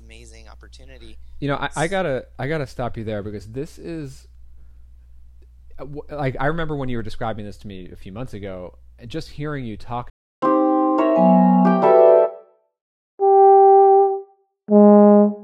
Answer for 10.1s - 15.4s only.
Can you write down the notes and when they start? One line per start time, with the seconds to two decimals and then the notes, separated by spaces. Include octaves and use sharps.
10.42 C4 D#4 G4
10.98 A#4 C#5 E5
11.16 F#3 B3 G#5
11.65 G4 G5
11.82 G3 F#4 A4 B4 E5
13.22 G4
14.71 G#3